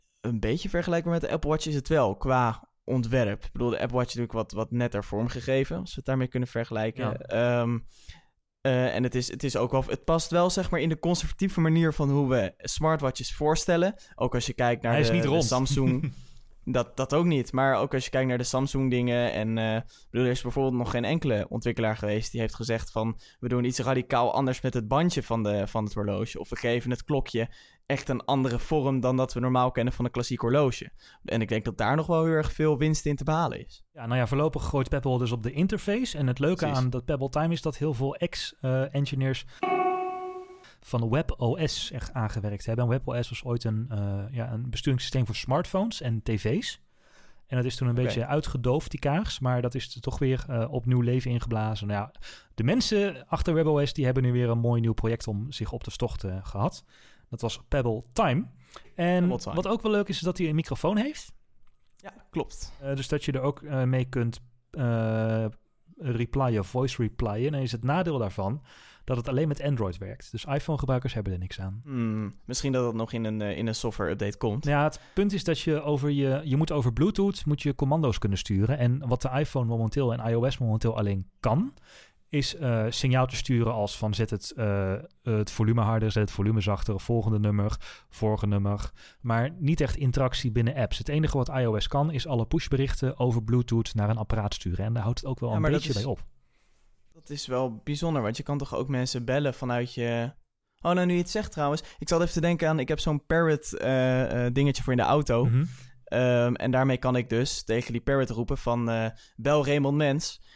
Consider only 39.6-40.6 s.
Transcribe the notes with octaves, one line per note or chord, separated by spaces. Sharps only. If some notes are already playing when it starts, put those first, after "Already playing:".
F#4